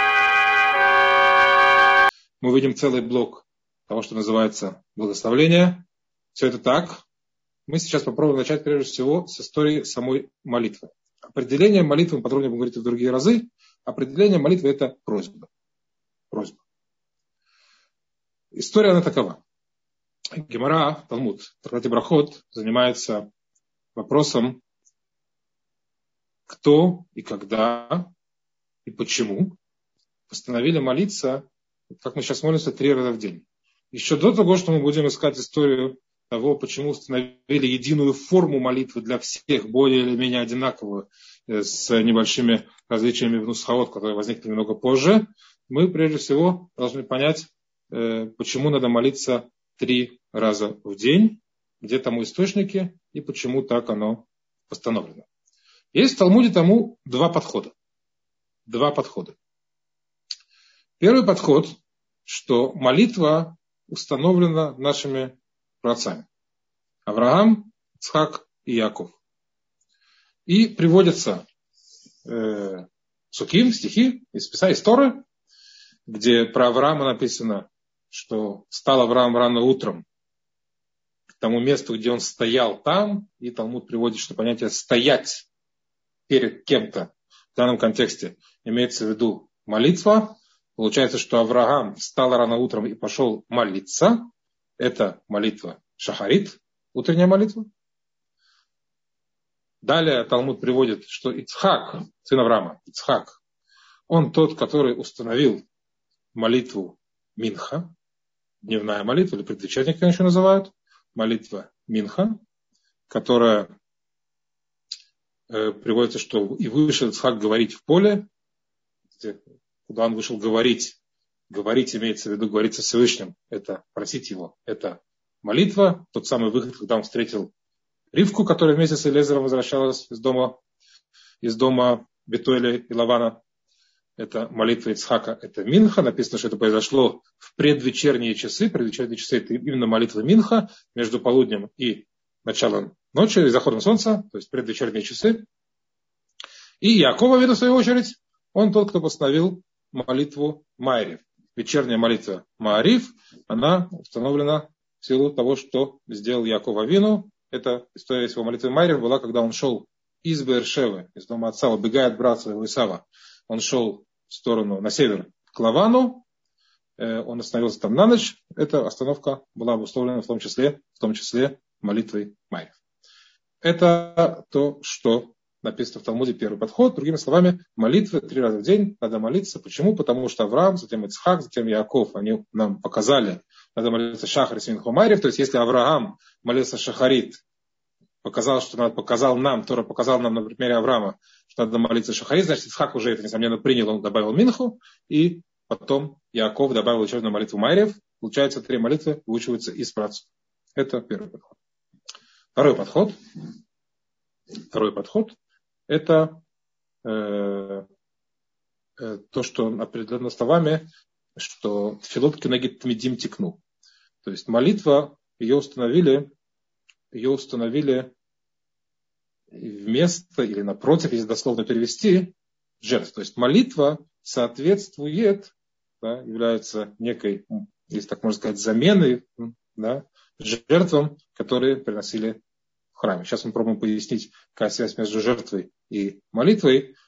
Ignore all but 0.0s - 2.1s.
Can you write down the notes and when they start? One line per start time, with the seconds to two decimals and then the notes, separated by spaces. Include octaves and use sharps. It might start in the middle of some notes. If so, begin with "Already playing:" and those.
Already playing: C#4 G#4 B4 G5
0.71 B3 G4 C#5 G5